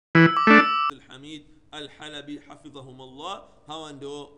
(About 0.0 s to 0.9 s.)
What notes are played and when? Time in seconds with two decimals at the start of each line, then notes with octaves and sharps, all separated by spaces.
0.15 E3 E6
0.37 D6
0.47 A3 D4
0.59 E6